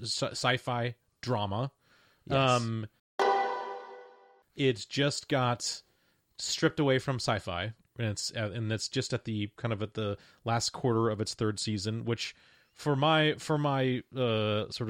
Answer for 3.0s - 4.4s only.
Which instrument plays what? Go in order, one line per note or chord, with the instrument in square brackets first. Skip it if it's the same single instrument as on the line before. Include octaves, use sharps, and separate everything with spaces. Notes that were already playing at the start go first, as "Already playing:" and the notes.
[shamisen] G4 B4